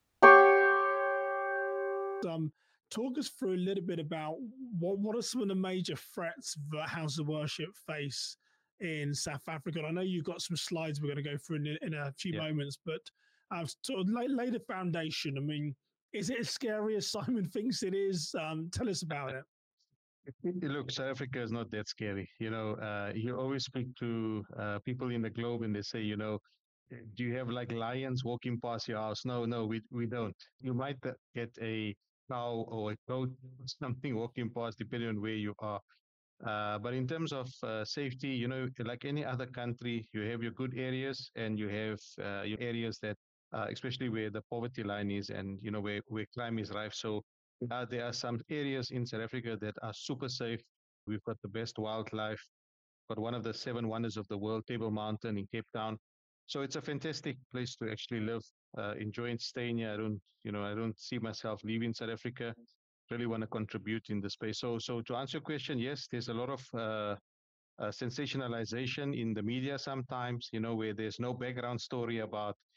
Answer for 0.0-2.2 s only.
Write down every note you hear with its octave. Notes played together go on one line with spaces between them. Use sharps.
G4 C#5 C6 C#6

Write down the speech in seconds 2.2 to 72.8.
Um, talk us through a little bit about what what are some of the major threats that House of Worship face in South Africa. And I know you've got some slides we're going to go through in, in a few yeah. moments, but I've sort of laid, laid a foundation. I mean, is it as scary as Simon thinks it is? Um, tell us about it. Look, South Africa is not that scary. You know, uh, you always speak to uh, people in the globe and they say, you know, do you have like lions walking past your house? No, no, we, we don't. You might get a cow or a goat or something walking past, depending on where you are. Uh, but in terms of uh, safety, you know, like any other country, you have your good areas and you have uh, your areas that, uh, especially where the poverty line is and, you know, where, where crime is rife. So uh, there are some areas in South Africa that are super safe. We've got the best wildlife, got one of the seven wonders of the world, Table Mountain in Cape Town. So it's a fantastic place to actually live, enjoying staying here. I don't, you know, I don't see myself leaving South Africa really want to contribute in the space. So, so to answer your question, yes, there's a lot of uh, uh, sensationalization in the media sometimes, you know, where there's no background story about